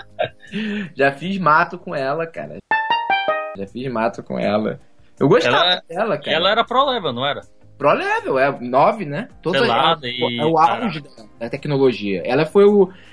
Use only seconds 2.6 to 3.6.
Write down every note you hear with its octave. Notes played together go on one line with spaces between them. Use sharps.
A5
A#5
G5
D#5